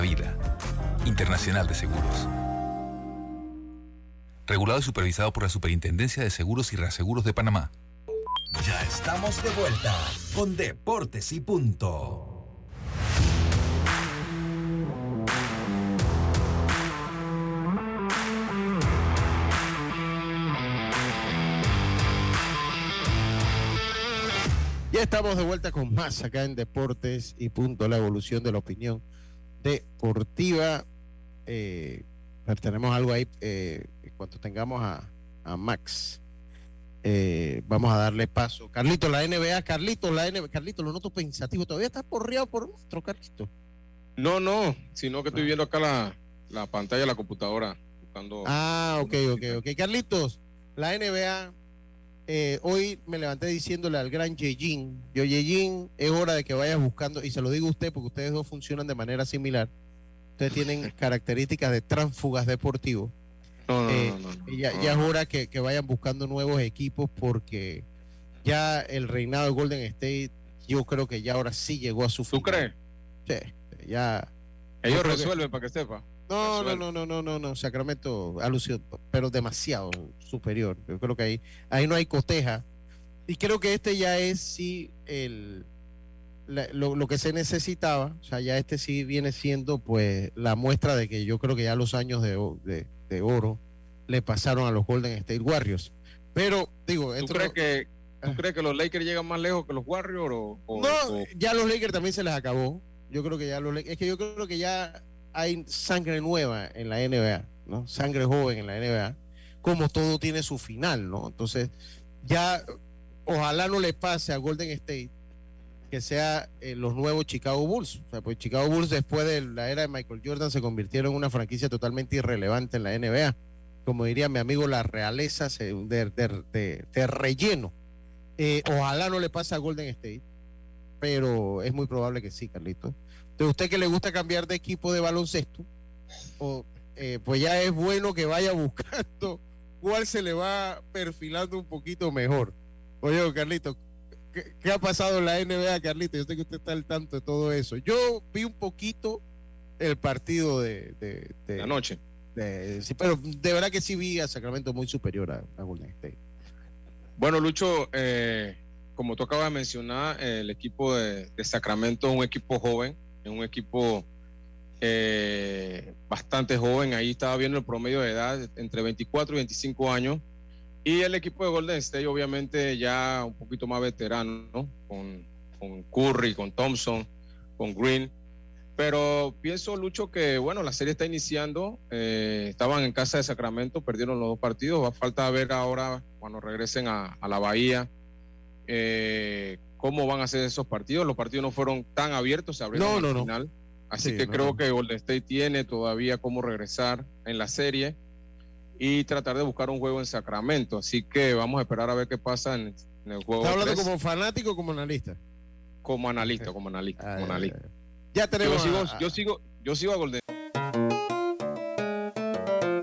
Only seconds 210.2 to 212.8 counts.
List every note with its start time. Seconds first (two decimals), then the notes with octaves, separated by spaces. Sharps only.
210.29 D#4
210.55 C#3
210.74 A#2
210.90 G#4
211.10 F4
211.40 D2
211.56 E4
211.78 G#3
212.16 A3
212.34 F#2
212.47 G3
212.62 F3